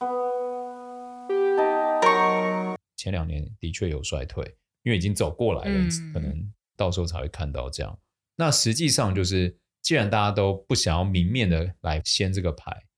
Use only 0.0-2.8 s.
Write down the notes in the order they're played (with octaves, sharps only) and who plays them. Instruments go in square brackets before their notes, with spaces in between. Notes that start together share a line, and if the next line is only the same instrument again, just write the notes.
[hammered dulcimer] B3
[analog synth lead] G4
[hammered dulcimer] D#4 A5
[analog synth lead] F#3 [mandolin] A#4 C#6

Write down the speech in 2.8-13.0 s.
前两年的确有衰退，因为已经走过来了，嗯、可能到时候才会看到这样。那实际上就是，既然大家都不想要明面的来掀这个牌，